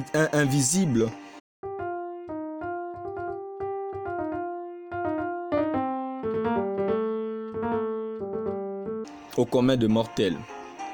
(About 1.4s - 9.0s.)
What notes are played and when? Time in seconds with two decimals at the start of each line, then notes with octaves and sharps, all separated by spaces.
1.63 G4
1.79 F4
2.29 D#4
2.61 F4
2.94 F4
3.05 G4
3.17 F4
3.28 G4
3.60 G4
3.93 G4
4.05 F4
4.18 D#4
4.32 F4
4.92 F4
5.05 D#4
5.18 F4
5.52 D4
5.57 D#4
5.74 C4
6.23 A3
6.34 A3
6.44 A#3
6.56 G3
6.78 G3
6.88 A3
7.54 A3
7.62 A#3
7.72 A3
8.20 G3
8.33 A3
8.46 G3
8.86 A3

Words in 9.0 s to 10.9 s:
au commun de mortels.